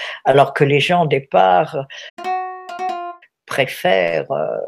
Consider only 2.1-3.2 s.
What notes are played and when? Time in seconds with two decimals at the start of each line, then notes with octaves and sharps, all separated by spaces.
2.18 F4
2.24 F#4
2.69 F4
2.79 F#4
2.89 F4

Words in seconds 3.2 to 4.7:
préfèrent euh,